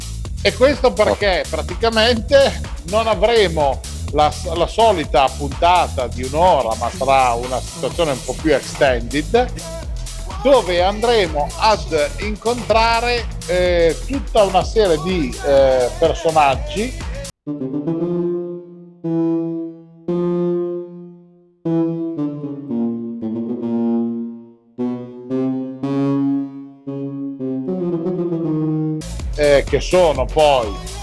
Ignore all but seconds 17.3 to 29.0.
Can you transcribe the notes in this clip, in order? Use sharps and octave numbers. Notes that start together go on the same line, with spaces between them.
D3
C3
D3
E3
F3
E3
F3
E3
D3
C#3
A#2
A2
A#2
B2
A#2
B2
C3
C#3
C#3
C3
F#3
F3
E3
F#3
F3
E3
D#3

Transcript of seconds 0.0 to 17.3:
E questo perché praticamente non avremo la, la solita puntata di un'ora, ma sarà una situazione un po' più extended, dove andremo ad incontrare eh, tutta una serie di eh, personaggi